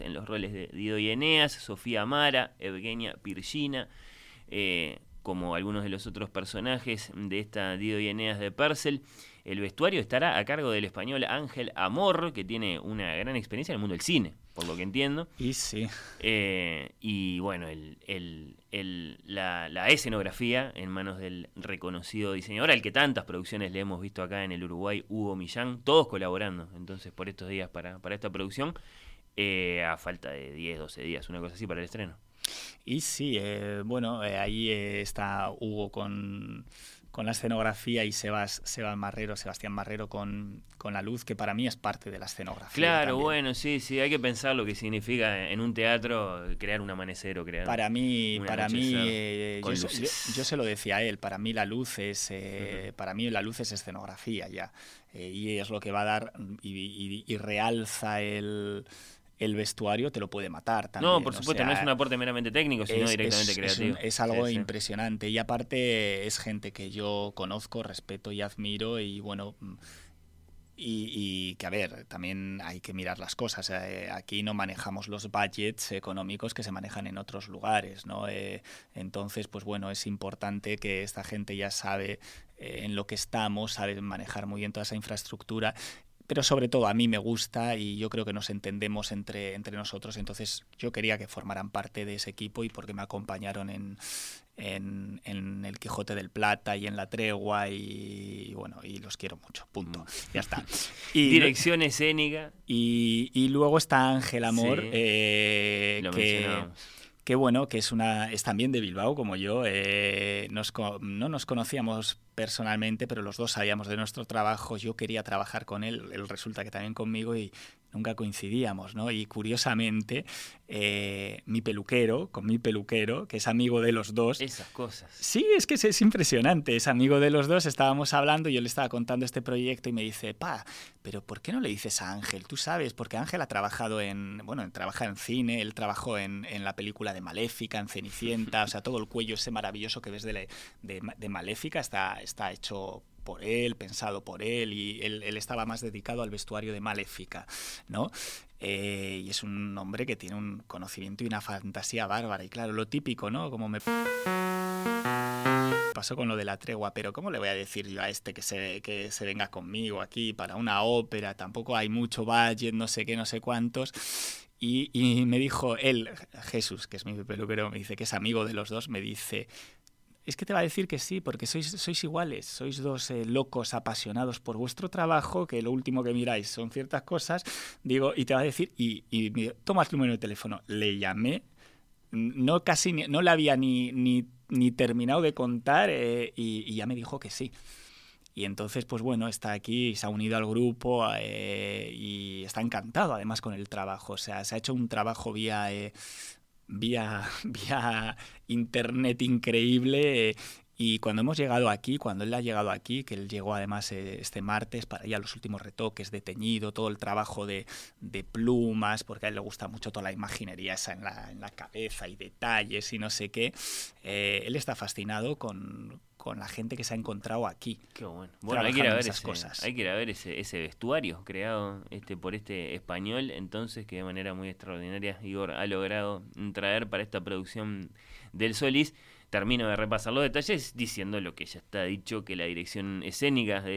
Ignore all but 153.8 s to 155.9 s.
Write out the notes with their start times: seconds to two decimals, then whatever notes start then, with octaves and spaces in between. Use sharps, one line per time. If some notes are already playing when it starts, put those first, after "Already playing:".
153.87 A#3
154.05 B4
154.26 F#3
154.86 A#3
155.05 B2
155.45 C3
155.72 A#4